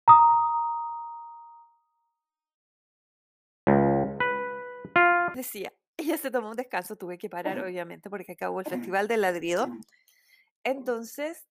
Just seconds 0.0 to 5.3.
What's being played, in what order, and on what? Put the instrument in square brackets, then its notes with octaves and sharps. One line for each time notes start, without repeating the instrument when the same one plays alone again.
[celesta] A#5 D#6
[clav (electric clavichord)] C#2
B4
F4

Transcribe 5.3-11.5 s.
decía, ella se tomó un descanso, tuve que parar obviamente porque acabó el Festival del Ladrido. Entonces,